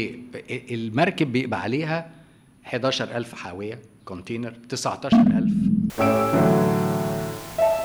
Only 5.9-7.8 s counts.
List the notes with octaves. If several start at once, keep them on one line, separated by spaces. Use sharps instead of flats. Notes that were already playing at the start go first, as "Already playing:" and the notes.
A2 C#4 G4 E6 D7
A2 D3 E3 F#3
E5 A5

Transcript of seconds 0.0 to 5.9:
المركب بيبقى عليها 11000 حاوية كونتينر 19000